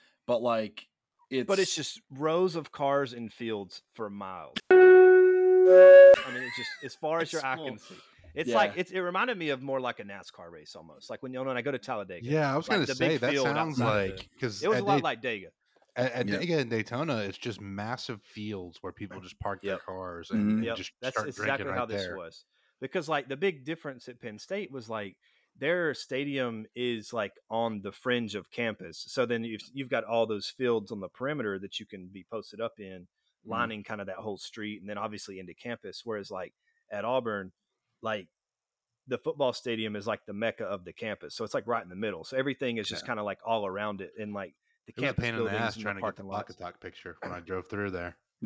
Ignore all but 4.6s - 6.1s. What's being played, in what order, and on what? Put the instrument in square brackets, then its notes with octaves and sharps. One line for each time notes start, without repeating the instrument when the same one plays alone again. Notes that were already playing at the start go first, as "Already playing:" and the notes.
[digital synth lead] F#4
[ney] C#5